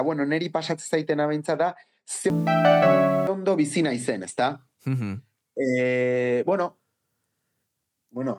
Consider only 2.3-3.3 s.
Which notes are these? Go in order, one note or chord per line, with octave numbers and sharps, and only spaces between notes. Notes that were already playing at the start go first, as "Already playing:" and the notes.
Already playing: E3 A3 D4
E5 G5
D5 F#5
D3 F#3 C#4 C#5 E5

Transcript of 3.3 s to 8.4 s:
ondo bizi naizen, ezta? Mhm. E, bueno, bueno,